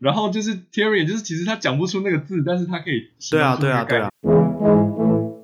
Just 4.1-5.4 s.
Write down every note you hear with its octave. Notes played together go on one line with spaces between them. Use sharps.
E2 C#3 E3 G#3
G#2 E3 G#3
A2 E3 A3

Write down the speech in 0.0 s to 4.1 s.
然后就是 Tyrion，就是其实他讲不出那个字，但是他可以形容出那个概念。